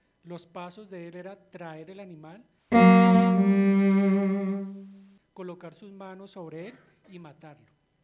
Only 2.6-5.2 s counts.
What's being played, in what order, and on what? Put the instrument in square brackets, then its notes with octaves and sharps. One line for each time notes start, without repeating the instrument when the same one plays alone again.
[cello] F#3 A#3
G3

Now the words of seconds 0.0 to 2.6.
los pasos de él era traer el animal,